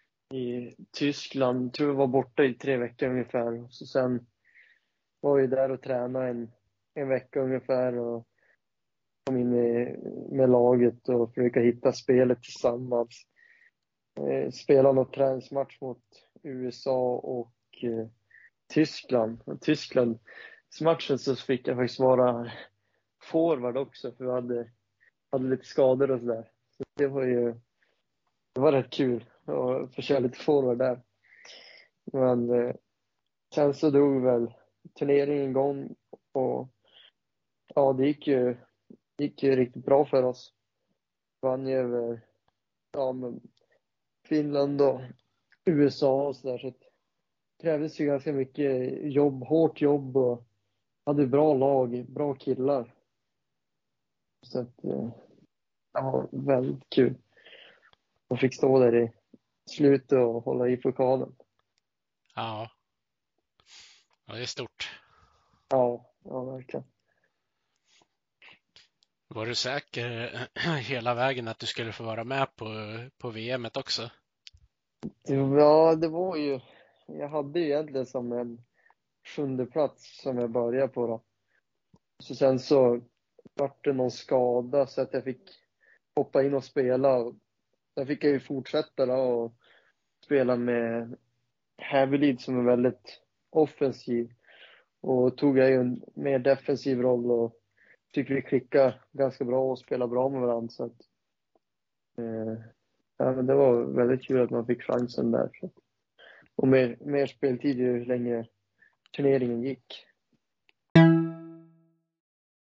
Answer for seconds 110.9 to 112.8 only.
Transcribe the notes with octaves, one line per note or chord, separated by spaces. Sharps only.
E3 E4